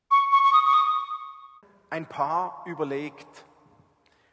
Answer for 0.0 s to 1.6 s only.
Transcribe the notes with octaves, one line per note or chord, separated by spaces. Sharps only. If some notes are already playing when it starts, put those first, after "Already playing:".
C#6
C#6
C#6
D#6
C#6
D#6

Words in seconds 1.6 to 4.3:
ein Paar überlegt,